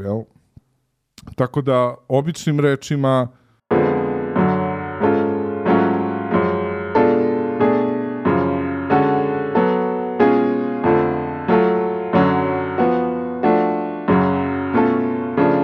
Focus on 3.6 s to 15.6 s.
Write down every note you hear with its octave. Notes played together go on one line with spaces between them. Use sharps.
F2 D3 F3 G#3 B3
F#2 D3 F#3
G#2 G#3 C#4 F4 A4
G#2 F#3 A3 C#4 F4
F#2 F3 G#3
B2 G#3 D4 F4 A4
B2 A3 D4 G#4
F#2 C#3 F3
D3 G#3 C#4 F#4 A4
F#3 B3 F#4 A4
B2 G#3 C#4 F4 G#4
F2 D3 F3 A3
F#3 A3 F4 A4
F#2 D3 F#3 C#4
F3 B3 F#4
F3 A3 D4 F#4
F#2 C#3 F#3
B2 A3 C#4 F4 A4
C#3 F3 A3 D4